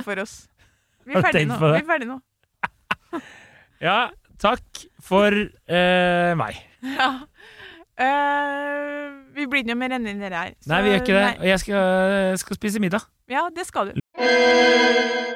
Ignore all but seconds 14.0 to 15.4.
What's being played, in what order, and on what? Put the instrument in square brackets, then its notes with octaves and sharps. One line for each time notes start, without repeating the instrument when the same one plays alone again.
[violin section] A#3 B3 E4 G6 G#6 C7